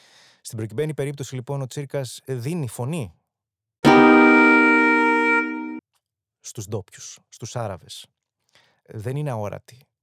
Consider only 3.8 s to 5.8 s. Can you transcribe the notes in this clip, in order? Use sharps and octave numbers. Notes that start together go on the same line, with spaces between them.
B3 D#4 G4 A#4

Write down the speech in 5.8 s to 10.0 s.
στους ντόπιους, στους Άραβες. Δεν είναι αόρατη.